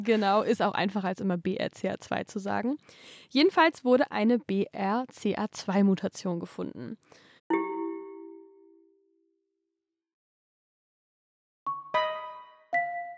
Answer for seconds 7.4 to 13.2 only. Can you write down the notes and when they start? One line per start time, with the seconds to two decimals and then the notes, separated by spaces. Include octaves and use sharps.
7.50 E4 G4
11.67 C#6
11.94 D#5 B5
12.73 F5 B6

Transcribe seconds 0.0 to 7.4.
Genau, ist auch einfacher als immer BRCA2 zu sagen. Jedenfalls wurde eine BRCA2-Mutation gefunden.